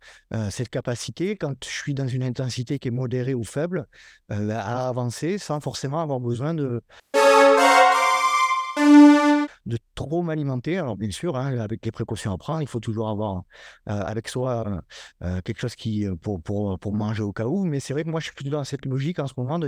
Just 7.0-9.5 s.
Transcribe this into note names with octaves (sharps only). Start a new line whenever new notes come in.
C#4 A4 C#5 D#6
C5 F5 F#5 A#5 C#6
C6 D6
D4